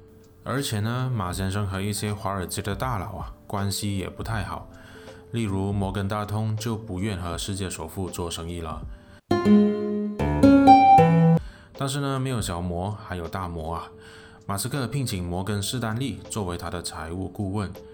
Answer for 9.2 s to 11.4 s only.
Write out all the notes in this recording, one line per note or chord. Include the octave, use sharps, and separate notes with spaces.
F4
G#3
D2
C#4
G5
E3